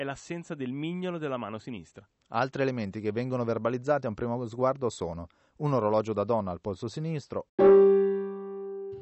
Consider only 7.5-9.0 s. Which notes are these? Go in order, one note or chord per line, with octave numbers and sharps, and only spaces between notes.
G3 G4 C#5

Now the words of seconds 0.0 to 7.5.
l'assenza del mignolo della mano sinistra. Altri elementi che vengono verbalizzati a un primo sguardo sono un orologio da donna al polso sinistro,